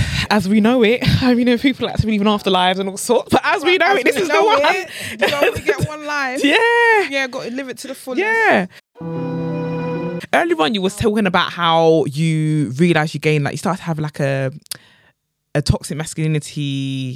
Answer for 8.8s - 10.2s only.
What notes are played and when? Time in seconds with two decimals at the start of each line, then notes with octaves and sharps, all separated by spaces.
9.00 E3 B4
9.16 C3
9.33 E3
9.48 D4
9.64 E3
9.80 B3
9.95 F3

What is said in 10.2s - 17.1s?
Earlier on, you was talking about how you realize you gain, like, you start to have like a a toxic masculinity.